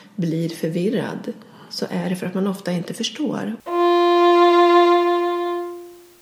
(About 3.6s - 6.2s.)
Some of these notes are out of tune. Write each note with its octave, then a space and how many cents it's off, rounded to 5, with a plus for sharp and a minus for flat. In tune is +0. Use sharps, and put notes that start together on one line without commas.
F4 -5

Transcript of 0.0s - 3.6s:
blir förvirrad så är det för att man ofta inte förstår.